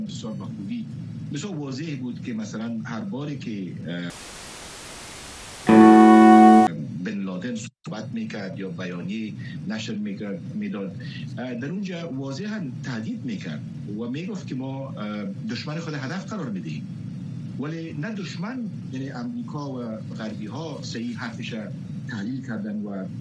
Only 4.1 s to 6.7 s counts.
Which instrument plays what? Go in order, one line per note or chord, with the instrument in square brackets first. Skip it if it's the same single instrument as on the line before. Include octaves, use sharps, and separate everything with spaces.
[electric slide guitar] A2 [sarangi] F#4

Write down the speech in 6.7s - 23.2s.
بن لادن صحبت می‌کرد یا بیانیه نشر می‌داد در اونجا واضحا تهدید می‌کرد و می‌گفت که ما دشمن خود هدف قرار می‌دهیم. ولی نه دشمن یعنی امریکا و غربی ها صحیح حرفش تحلیل کردن و